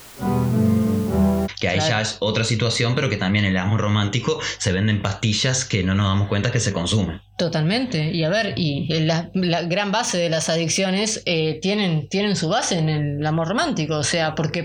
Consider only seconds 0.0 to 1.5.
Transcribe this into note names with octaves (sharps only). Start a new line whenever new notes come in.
E2 B2 G3 B3
G2 F3 A3
G2
E2 B2 E3 G3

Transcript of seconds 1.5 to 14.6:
que ahí Claro. ya es otra situación, pero que también el amor romántico se venden pastillas que no nos damos cuenta que se consumen. Totalmente. Y a ver, y la, la gran base de las adicciones eh, tienen, tienen su base en el amor romántico. O sea, ¿por qué?